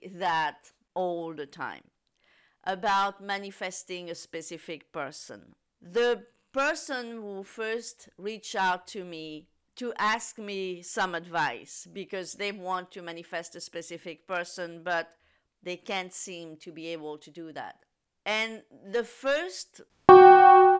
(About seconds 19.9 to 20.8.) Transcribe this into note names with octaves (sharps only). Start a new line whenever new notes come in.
F#4 F#5 G5 C#6 D6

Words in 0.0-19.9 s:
that all the time about manifesting a specific person. The person who first reached out to me to ask me some advice because they want to manifest a specific person, but they can't seem to be able to do that. And the first